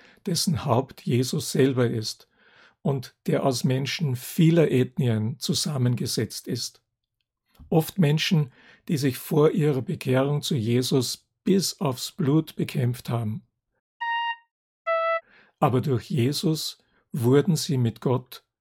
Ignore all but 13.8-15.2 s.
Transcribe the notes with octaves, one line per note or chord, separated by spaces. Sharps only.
A#5
E5